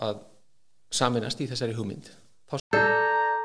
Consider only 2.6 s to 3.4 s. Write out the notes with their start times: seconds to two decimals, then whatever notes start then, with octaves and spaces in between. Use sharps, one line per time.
2.73 A4 D5 A#5 G6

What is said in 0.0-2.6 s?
að saminast í þessari hugmynd þá